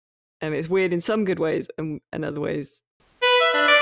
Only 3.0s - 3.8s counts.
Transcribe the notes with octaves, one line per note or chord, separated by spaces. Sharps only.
B4
E5
D4
D5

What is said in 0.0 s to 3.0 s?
And it's weird in some good ways and, and other ways